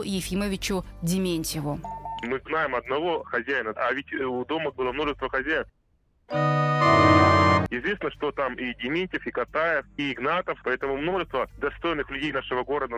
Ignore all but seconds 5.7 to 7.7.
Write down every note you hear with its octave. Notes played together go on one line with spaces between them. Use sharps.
D3 B3 D#4 D5 D#5
F#2 A2 D#4 E4 D5 E5 C6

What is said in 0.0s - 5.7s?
Ефимовичу Дементьеву мы знаем одного хозяина, а ведь э, у дома было множество хозяев.